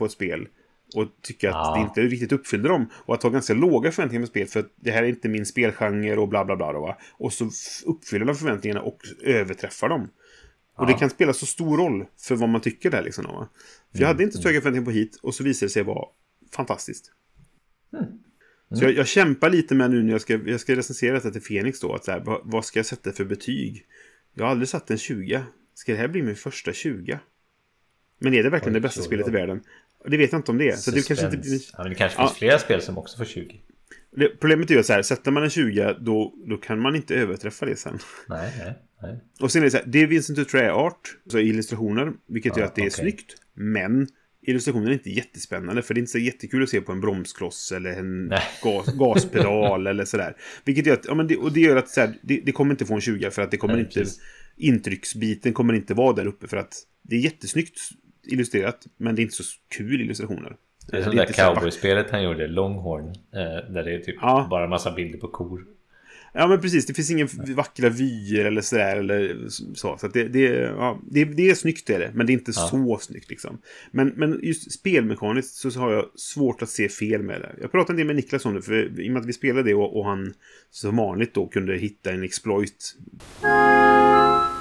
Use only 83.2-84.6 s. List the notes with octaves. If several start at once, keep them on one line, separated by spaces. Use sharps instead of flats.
D2 C4 F4 G#4 G#6
E6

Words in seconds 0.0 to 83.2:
ett spel och tycka att Ja. det inte riktigt uppfyllde dem. Och att ha ganska låga förväntningar på spel för att det här är inte min spelgenre och bla bla bla. Då, va? Och så uppfyller de förväntningarna och överträffar dem. Och Ja. det kan spela så stor roll för vad man tycker där liksom. Då, va? För jag hade inte så höga förväntningar på hit och så visade det sig vara fantastiskt. Så jag, jag kämpar lite med nu när jag ska, jag ska recensera detta till Fenix då. Att så här, vad, vad ska jag sätta för betyg? Jag har aldrig satt en 20. Ska det här bli min första 20? Men är det verkligen Oj, det bästa oj, spelet i oj. världen? Det vet jag inte om det är. Så det kanske inte ja, men det kanske Ja. finns flera spel som också får 20. det, problemet är ju att så här, sätter man en 20 då, då kan man inte överträffa det sen. Nej, nej, nej. Och sen är det så här, det är Vincent Trä Art, så illustrationer, vilket Ja, gör att det är snyggt. Men illustrationen är inte jättespännande, för det är inte så jättekul att se på en bromskloss eller en gas, gaspedal eller sådär. Vilket gör att, ja, men det, och det gör att så här, det, det kommer inte få en 20 för att det kommer Nej, inte, precis. intrycksbiten kommer inte vara där uppe för att det är jättesnyggt illustrerat, men det är inte så kul illustrationer. Det är som det där cowboyspelet han gjorde, Longhorn. Eh, där det är typ Ja. bara massa bilder på kor. Ja, men precis. Det finns inga vackra vyer eller sådär. Eller så. så det, det, ja, det, det är snyggt, är det. Men det är inte Ja. så snyggt liksom. Men, men just spelmekaniskt så har jag svårt att se fel med det. Jag pratade en del med Niklas om det. För i och med att vi spelade det och, och han som vanligt då kunde hitta en exploit.